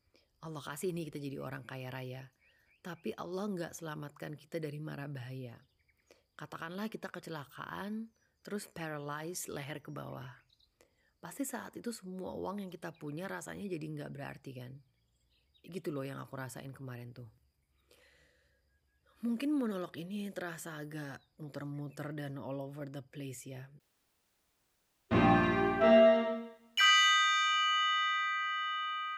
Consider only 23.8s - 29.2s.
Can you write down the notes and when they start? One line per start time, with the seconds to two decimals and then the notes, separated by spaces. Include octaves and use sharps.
25.11 A#1 G2 F3 F4 G4
25.80 A#3 E5
26.77 D#6 G6 B6 D7 F#7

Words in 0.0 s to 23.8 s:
Allah kasih ini kita jadi orang kaya raya. Tapi Allah nggak selamatkan kita dari mara bahaya. Katakanlah kita kecelakaan, terus paralyzed leher ke bawah. Pasti saat itu semua uang yang kita punya rasanya jadi nggak berarti kan. Gitu loh yang aku rasain kemarin tuh. Mungkin monolog ini terasa agak muter-muter dan all over the place ya.